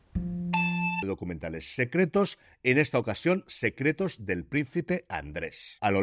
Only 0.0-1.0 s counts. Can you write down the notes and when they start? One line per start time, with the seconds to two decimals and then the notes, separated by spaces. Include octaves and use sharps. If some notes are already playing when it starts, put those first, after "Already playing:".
0.15 F3
0.54 A5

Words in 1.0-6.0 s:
documentales secretos, en esta ocasión Secretos del Príncipe Andrés. A lo